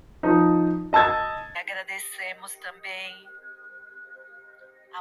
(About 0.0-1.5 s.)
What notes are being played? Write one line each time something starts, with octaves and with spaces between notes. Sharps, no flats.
F3 D#4
D#5 A5 E6 G#6 A6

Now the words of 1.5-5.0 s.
agradecemos também a